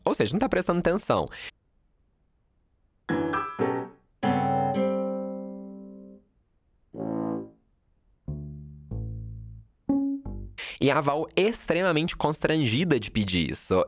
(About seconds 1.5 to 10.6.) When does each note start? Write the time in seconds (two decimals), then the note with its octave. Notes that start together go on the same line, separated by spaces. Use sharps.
3.09 F#2 D3 E3 B4 G#6
3.33 B5 D6 E6 G6 G#6
3.59 B2 F#3 C#4 G4 A4
4.23 G2 C#3 B3 C4 A4 C#5
4.74 G3 C4
6.95 A1
8.28 D2
8.91 A1
9.89 C#4
10.25 G1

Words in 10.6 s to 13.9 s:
E a Val extremamente constrangida de pedir isso.